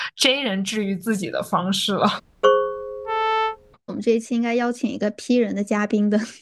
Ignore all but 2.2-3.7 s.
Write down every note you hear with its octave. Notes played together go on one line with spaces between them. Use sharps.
G#4 C5 C#6
A4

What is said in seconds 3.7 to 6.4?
我们这一期应该邀请一个 P 人的嘉宾的。